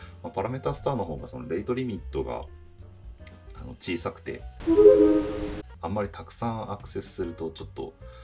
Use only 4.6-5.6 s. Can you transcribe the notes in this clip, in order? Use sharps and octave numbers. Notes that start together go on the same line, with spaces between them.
E4
G#4
C5
D#4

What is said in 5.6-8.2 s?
あんまりたくさんアクセスするとちょっと、